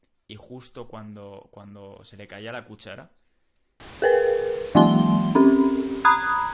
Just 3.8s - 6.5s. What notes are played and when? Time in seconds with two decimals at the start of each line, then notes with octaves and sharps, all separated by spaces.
4.02 G#4 A#4 B4
4.75 E3 F#3 G#3 A#3 C6 G7
5.35 C4 C#4 G4
6.05 A#5 B5 D#6 F#6 G#6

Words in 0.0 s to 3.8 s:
y justo cuando, cuando se le caía la cuchara,